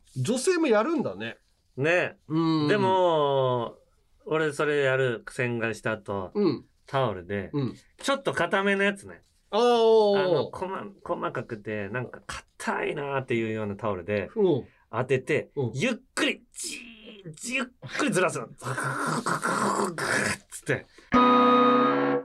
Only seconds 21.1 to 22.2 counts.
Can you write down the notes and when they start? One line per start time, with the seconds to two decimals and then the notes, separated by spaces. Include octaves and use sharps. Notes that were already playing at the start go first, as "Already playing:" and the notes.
21.14 C#3 B3 B4 D#6